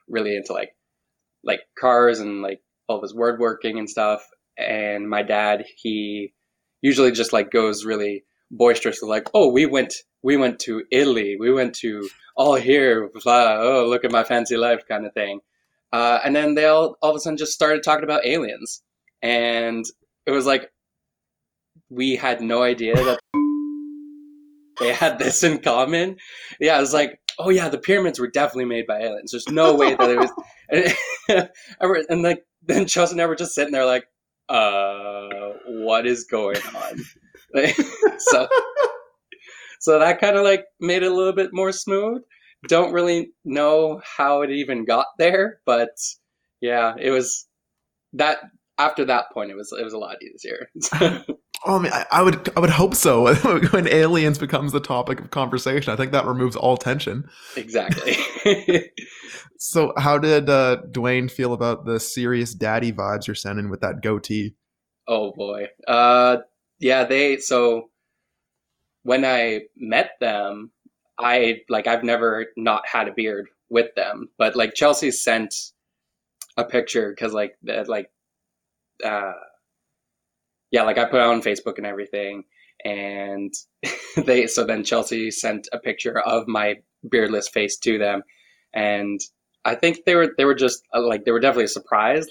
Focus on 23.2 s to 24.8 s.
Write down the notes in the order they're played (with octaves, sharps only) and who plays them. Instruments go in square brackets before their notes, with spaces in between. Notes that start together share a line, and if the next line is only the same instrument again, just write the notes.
[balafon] D4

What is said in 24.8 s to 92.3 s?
they had this in common. Yeah, it was like, oh yeah, the pyramids were definitely made by aliens. There's no way that it was. And, and like then Chelsie and I were just sitting there like, uh, what is going on? Like, so, so that kind of like made it a little bit more smooth. Don't really know how it even got there, but yeah, it was that. After that point, it was it was a lot easier. Oh, I mean, I, I would, I would hope so. when aliens becomes the topic of conversation, I think that removes all tension. exactly. So, how did uh, Dwayne feel about the serious daddy vibes you're sending with that goatee? Oh boy. Uh yeah, they so when I met them, I like I've never not had a beard with them, but like Chelsie sent a picture cuz like the, like uh yeah, like I put it on Facebook and everything and they so then Chelsie sent a picture of my beardless face to them, and I think they were they were just uh, like they were definitely surprised,